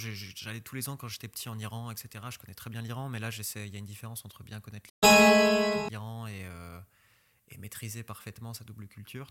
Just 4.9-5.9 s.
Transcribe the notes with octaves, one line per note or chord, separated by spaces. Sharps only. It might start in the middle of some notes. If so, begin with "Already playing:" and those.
G#3 A3 G#5 B5